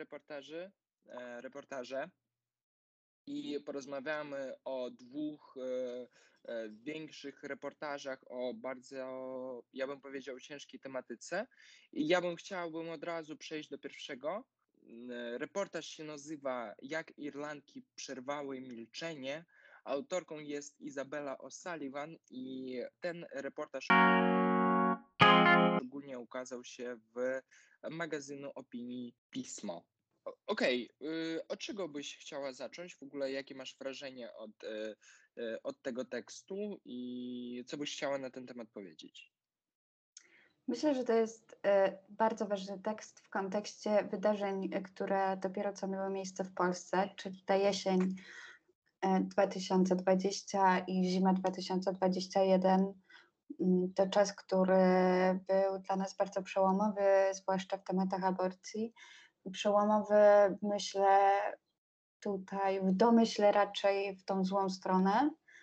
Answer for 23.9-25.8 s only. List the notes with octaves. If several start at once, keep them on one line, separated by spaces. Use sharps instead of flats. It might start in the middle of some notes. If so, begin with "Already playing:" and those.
Already playing: F#3 A#3 C#4 A#4
F3 G#3 C4 G#4
F4